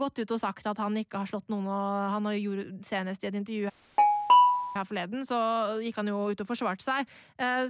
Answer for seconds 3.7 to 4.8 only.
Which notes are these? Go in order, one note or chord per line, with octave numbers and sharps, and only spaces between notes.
G#5
B5